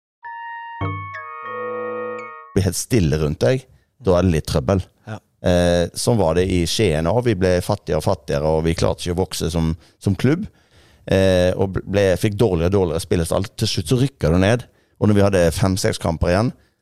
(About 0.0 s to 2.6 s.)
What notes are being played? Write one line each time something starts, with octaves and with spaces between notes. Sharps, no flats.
A#5 A6
G2 D#3 C#6 D#6 C#7
A#4 D#5 G#6 A6
A2 B4 C#6 A#6
C#7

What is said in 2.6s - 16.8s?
blir helt stille rundt deg, da er det litt trøbbel. Ja. Eh, sånn var det i Skien òg. Vi ble fattigere og fattigere, og vi klarte ikke å vokse som, som klubb. Eh, og ble, fikk dårligere og dårligere spillestall. Til slutt så rykka det ned. Og når vi hadde fem-seks kamper igjen,